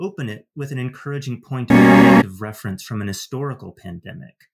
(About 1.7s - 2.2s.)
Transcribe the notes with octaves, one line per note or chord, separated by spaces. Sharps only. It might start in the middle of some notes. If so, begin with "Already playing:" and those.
Already playing: B2 G3 A#3 C#4